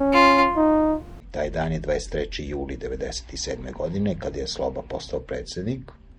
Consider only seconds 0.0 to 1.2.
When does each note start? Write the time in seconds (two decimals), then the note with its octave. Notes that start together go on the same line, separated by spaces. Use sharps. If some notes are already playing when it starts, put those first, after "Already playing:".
Already playing: C#4
0.13 F4
0.56 D#4